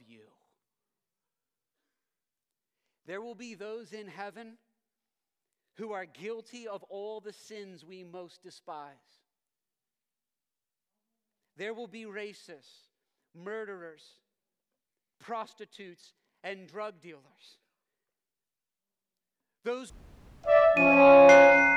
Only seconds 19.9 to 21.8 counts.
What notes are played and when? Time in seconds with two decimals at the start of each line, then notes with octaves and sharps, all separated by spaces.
20.47 D5 E5
20.77 F3 C#4 D#7
21.28 A#5 F#6 C7